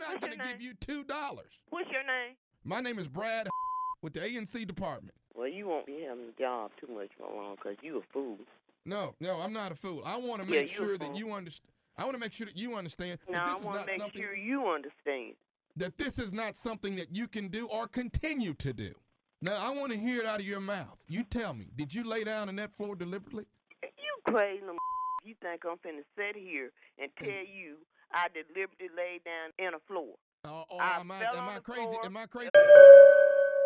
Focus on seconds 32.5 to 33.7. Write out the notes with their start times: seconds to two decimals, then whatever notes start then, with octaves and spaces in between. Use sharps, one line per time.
32.55 D5
32.75 C#5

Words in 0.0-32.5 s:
not going to give you two dollars. What's your name? My name is Brad with the ANC department. Well, you won't be having a job too much for long because you a fool. No, no, I'm not a fool. I want to make a sure that you understand. I want to make sure that you understand Now that this is want not to make something sure you understand. that this is not something that you can do or continue to do. Now, I want to hear it out of your mouth. You tell me, did you lay down on that floor deliberately? You crazy. you think I'm finna sit here and tell you I deliberately laid down in a floor? Uh, or I am I am I crazy? floor. Am I crazy